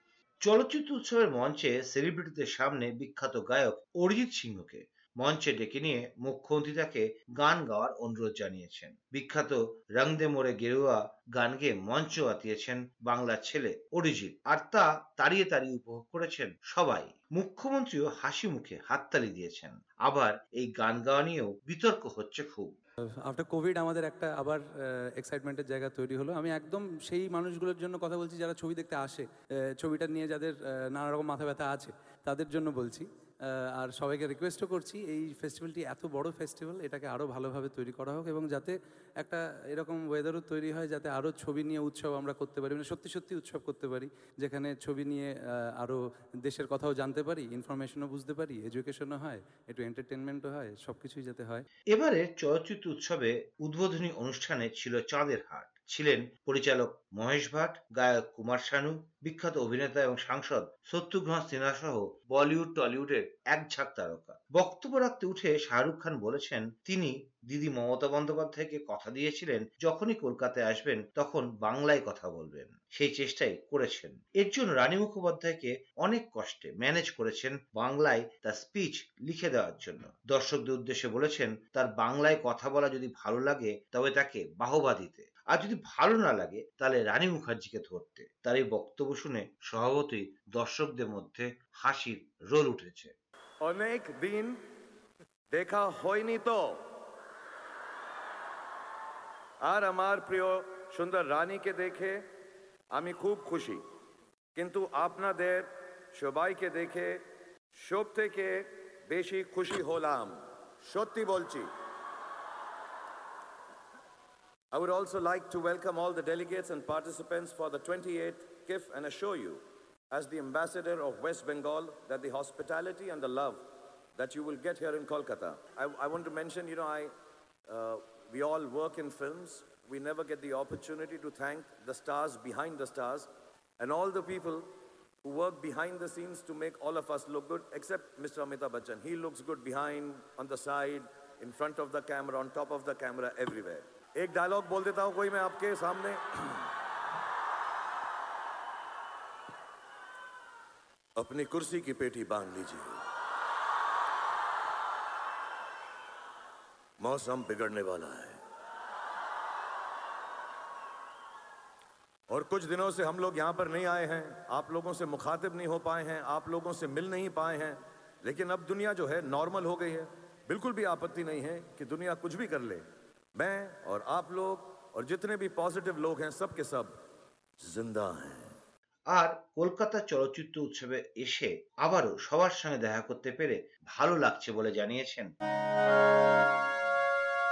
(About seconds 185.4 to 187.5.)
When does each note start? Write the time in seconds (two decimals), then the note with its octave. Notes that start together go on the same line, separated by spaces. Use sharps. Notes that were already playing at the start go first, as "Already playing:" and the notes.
Already playing: C#3 G#3 D#4 D#5 F#5
185.77 F#5
185.86 C#5 F5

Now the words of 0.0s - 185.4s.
চলচ্চিত্র উৎসবের মঞ্চে সেলিব্রিটিদের সামনে বিখ্যাত গায়ক অরিজিৎ সিংহকে মঞ্চে ডেকে নিয়ে মুখ্যমন্ত্রী তাকে গান গাওয়ার অনুরোধ জানিয়েছেন। বিখ্যাত রং দে মোরে গেরুয়া গান গেয়ে মঞ্চ আতিয়েছেন বাংলার ছেলে অরিজিৎ। আর তা তাড়িয়ে তাড়িয়ে উপভোগ করেছেন সবাই। মুখ্যমন্ত্রীও হাসি মুখে হাততালি দিয়েছেন। আবার এই গান গাওয়া নিয়েও বিতর্ক হচ্ছে খুব। আফটার কোভিড আমাদের একটা আবার এক্সাইটমেন্টের জায়গা তৈরি হলো। আমি একদম সেই মানুষগুলোর জন্য কথা বলছি যারা ছবি দেখতে আসে ছবিটা নিয়ে যাদের নানা রকম মাথা ব্যথা আছে, তাদের জন্য বলছি। আর সবাইকে রিকোয়েস্টও করছি, এই ফেস্টিভ্যালটি এত বড় ফেস্টিভ্যাল এটাকে আরও ভালোভাবে তৈরি করা হোক এবং যাতে একটা এরকম ওয়েদারও তৈরি হয়, যাতে আরও ছবি নিয়ে উৎসব আমরা করতে পারি মানে সত্যি সত্যি উৎসব করতে পারি, যেখানে ছবি নিয়ে আরও দেশের কথাও জানতে পারি ইনফরমেশনও বুঝতে পারি এডুকেশনও হয়, একটু এন্টারটেনমেন্টও হয় সব কিছুই যাতে হয়। এবারে চলচ্চিত্র উৎসবে উদ্বোধনী অনুষ্ঠানে ছিল চাঁদের হাট, ছিলেন পরিচালক মহেশ ভাট, গায়ক কুমার শানু বিখ্যাত অভিনেতা এবং সাংসদ শত্রুঘ্ন সিনহা সহ বলিউড, টলিউডের এক ঝাঁক তারকা। বক্তব্য রাখতে উঠে শাহরুখ খান বলেছেন, তিনি দিদি মমতা বন্দ্যোপাধ্যায়কে কথা দিয়েছিলেন, যখনই কলকাতায় আসবেন তখন বাংলায় কথা বলবেন। সেই চেষ্টাই করেছেন। এর জন্য রানী মুখোপাধ্যায়কে অনেক কষ্টে ম্যানেজ করেছেন বাংলায় তার স্পিচ লিখে দেওয়ার জন্য। দর্শকদের উদ্দেশ্যে বলেছেন, তার বাংলায় কথা বলা যদি ভালো লাগে, তবে তাকে বাহবা দিতে। আর যদি ভালো না লাগে, তাহলে রানী মুখার্জিকে ধরতে। তার এই বক্তব্য শুনে স্বভাবতই দর্শকদের মধ্যে হাসির রোল উঠেছে। অনেক দিন দেখা হয়নি তো। আর আমার প্রিয় সুন্দর রানীকে দেখে আমি খুব খুশি। কিন্তু আপনাদের সবাইকে দেখে সব থেকে বেশি খুশি হলাম। সত্যি বলছি। I would also like to welcome all the delegates and participants for the 28th KIF and assure you, as the ambassador of West Bengal, that the hospitality and the love that you will get here in Kolkata. I, I want to mention, you know, I, uh, we all work in films. We never get the opportunity to thank the stars behind the stars and all the people who work behind the scenes to make all of us look good, except Mr. Amitabh Bachchan. He looks good behind, on the side, in front of the camera, on top of the camera, everywhere. एक dialogue बोल देता हूं कोई मैं आपके सामने अपनी कुर्सी की पेटी बाँध लीजिए। मौसम बिगड़ने वाला है। और कुछ दिनों से हम लोग यहाँ पर नहीं आए हैं। आप लोगों से मुखातिब नहीं हो पाए हैं। आप लोगों से मिल नहीं पाए हैं। लेकिन अब दुनिया जो है नॉर्मल हो गई है। बिल्कुल भी आपत्ति नहीं है कि दुनिया कुछ भी कर ले। मैं और आप लोग और जितने भी पॉजिटिव लोग हैं सब के सब ज़िंदा हैं। আর কলকাতা চলচ্চিত্র উৎসবে এসে আবারও সবার সঙ্গে দেখা করতে পেরে ভালো লাগছে বলে জানিয়েছেন